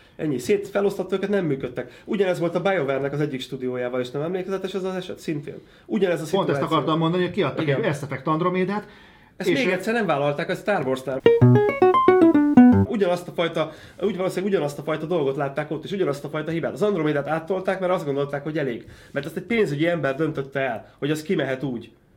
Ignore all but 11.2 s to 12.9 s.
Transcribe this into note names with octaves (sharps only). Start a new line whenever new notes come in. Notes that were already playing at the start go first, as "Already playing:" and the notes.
A#4
B2
G#4
C#5
F#4
C6
F#4
E4
D4
B3
G2